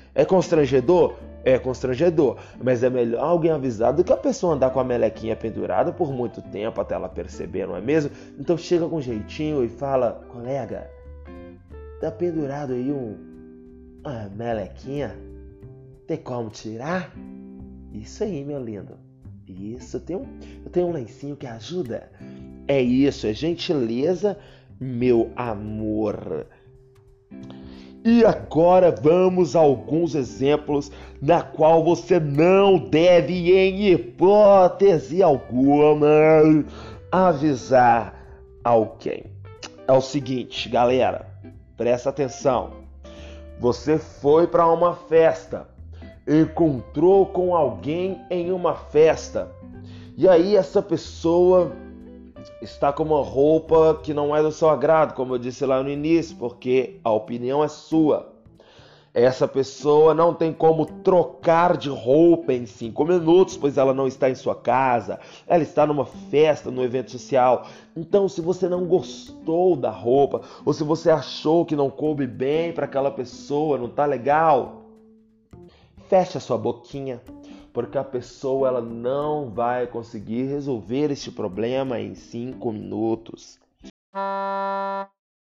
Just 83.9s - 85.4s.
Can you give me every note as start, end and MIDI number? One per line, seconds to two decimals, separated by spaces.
84.15 85.02 55